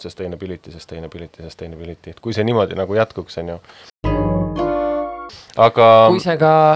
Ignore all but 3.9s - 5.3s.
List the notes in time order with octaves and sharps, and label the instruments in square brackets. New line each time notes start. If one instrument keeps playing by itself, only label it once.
[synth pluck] G#1 A#4 B5 [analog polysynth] G2 F3 C#5 [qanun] D#3 G#4
[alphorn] D4 [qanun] F4 B4 C6 [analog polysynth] F5 C#6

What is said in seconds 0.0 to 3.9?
sustainability, sustainability, sustainability, et kui see niimoodi nagu jätkuks, on ju,